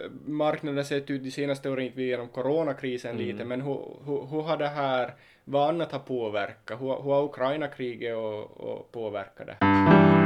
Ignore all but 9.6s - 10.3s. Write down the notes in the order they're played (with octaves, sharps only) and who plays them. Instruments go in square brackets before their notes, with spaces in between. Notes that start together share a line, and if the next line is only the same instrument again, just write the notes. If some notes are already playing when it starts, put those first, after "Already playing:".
[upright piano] G2
E3 G3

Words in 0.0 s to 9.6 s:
marknaden sett ut de senaste åren gick vi igenom coronakrisen mm. lite, men hur, hur, hur, har det här, vad annat har påverkat? Hur, hur har Ukraina-kriget och, och påverkat det